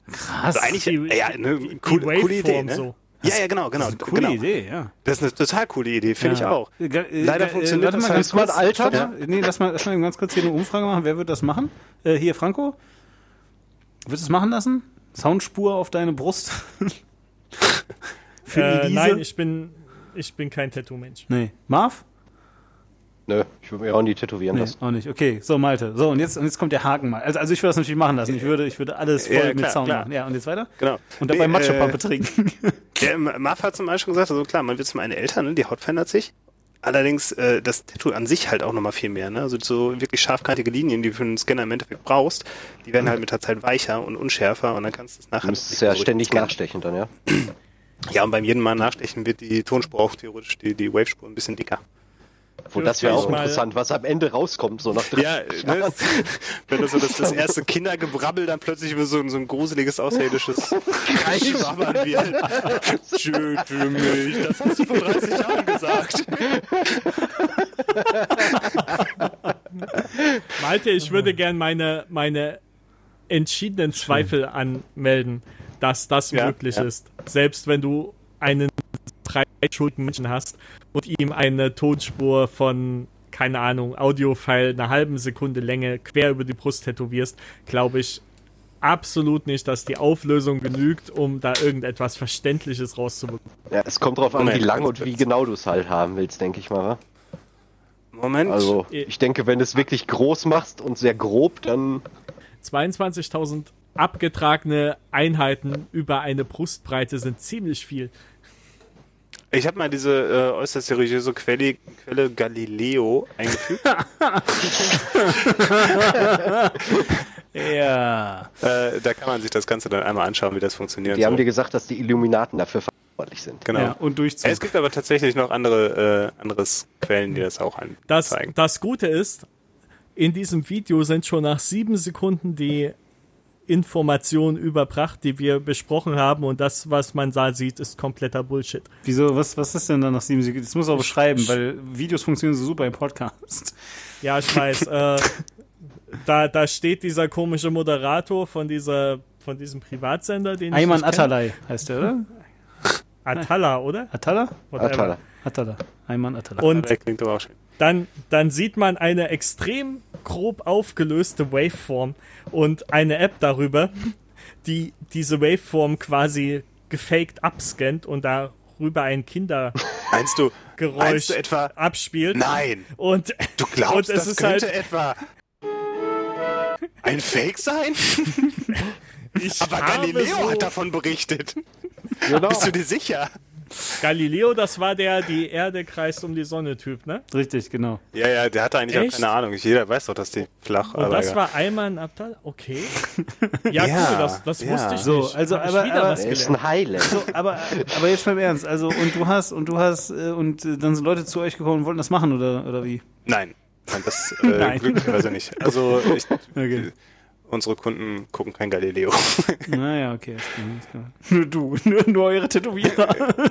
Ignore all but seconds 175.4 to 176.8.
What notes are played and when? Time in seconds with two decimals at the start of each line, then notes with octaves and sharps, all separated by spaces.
175.63 G#4
175.96 E4 A4
176.39 B4 E5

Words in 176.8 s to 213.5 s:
ein Fake sein? ich Aber habe Galileo so, hat davon berichtet. Genau. Bist du dir sicher? Galileo, das war der, die Erde kreist um die Sonne Typ, ne? Richtig, genau. Ja, ja, der hatte eigentlich Echt? auch keine Ahnung. Jeder weiß doch, dass die flach Und aber das egal. war Ayman Abdal? Okay. Ja, Ja, cool, das, das ja. wusste ich So, nicht. also, ich aber- wieder aber- was Er ist ein Highland. So, aber, aber jetzt mal im Ernst. Also, und du hast, und du hast, äh, und äh, dann sind Leute zu euch gekommen und wollten das machen, oder, oder wie? Nein. Nein, das äh, Nein. glücklicherweise nicht. Also ich, Okay. Unsere Kunden gucken kein Galileo. Naja, okay. Nur du, nur, nur eure Tätowierer.